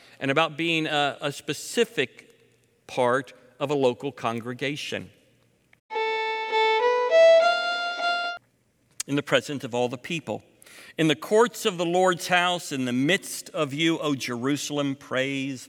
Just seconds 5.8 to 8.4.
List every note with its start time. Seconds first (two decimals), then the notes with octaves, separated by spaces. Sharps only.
5.93 A4
6.52 A4
6.82 B4
7.12 E5
7.42 F5
8.01 F5